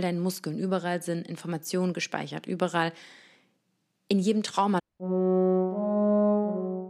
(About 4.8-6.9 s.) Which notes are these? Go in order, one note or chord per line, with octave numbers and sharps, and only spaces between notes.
F#3
G#3
F#3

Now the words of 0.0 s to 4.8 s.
deinen Muskeln, überall sind Informationen gespeichert, überall in jedem Trauma,